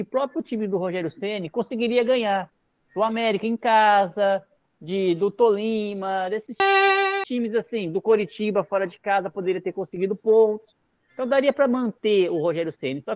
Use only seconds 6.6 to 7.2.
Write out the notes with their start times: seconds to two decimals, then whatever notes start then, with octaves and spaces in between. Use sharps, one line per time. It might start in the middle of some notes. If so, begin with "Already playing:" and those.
Already playing: G4